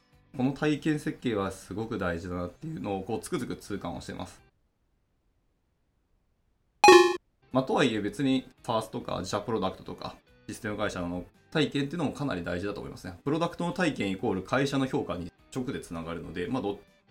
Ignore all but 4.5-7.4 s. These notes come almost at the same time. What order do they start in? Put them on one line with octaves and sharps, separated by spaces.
G#5 F#4 F4